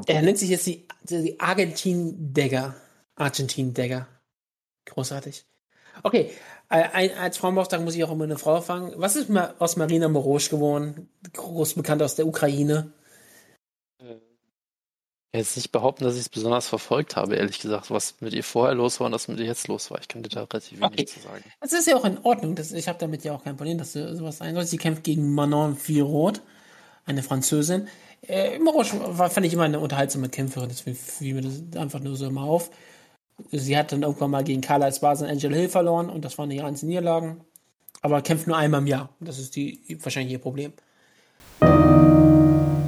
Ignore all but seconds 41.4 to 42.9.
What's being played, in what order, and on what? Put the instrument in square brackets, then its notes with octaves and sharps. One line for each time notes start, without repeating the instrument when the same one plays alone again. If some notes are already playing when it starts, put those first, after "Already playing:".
[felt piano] G1 D5 [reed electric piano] E2 D#5 [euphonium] D#4